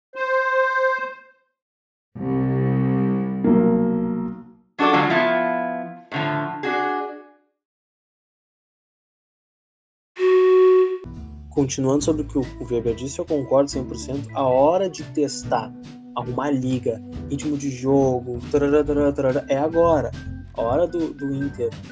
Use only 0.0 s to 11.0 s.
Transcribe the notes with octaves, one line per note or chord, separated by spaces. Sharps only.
C5
C2
B1 A#3
F#3 D4 F#4 A4 D5
D3 F3 F#3 G#3 F4
F3 B3 E4 F4
A2 D3 F3
D4 F#4 G#4
F#4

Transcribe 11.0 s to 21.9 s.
continuando sobre o que o Weber disse, eu concordo 100%. A hora de testar, arrumar liga, ritmo de jogo, tarará, tarará, é agora. A hora do, do Inter